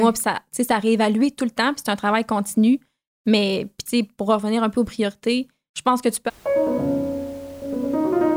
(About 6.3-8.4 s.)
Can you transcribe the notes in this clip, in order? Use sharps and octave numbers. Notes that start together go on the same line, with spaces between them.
C#5
D#4
B3
F2 C#3 F3 C#4
C#4
B3
C#4
D#4
F#4
F4
D#4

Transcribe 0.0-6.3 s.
mois. Puis ça, tu sais, ça réévalue tout le temps. Puis c'est un travail continu. Mais, puis tu sais, pour revenir un peu aux priorités, je pense que tu peux